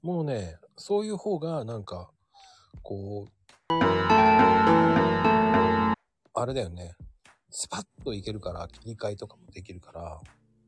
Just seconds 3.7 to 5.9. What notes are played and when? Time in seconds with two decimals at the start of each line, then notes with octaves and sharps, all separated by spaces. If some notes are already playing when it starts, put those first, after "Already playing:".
Already playing: E3 B5
3.81 F#2
4.10 A3 A5
4.18 G5
4.26 A5
4.39 F#2
4.67 E3
4.96 F#2
5.24 A3 A5
5.54 F#2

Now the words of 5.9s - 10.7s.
あれだよね。スパッといけるから、切り替えとかもできるから、